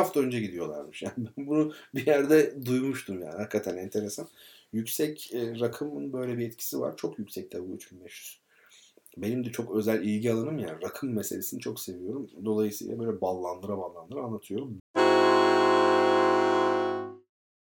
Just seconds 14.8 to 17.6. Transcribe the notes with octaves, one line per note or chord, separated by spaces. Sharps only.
G#2 C4 E4 F#4